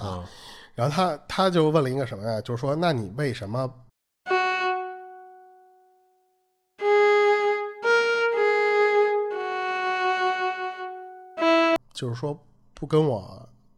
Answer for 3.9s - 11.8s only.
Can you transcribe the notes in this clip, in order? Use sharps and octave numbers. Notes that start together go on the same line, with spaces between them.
F#4
G#4
A#4
G#4
F#4
E4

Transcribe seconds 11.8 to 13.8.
就是说不跟我，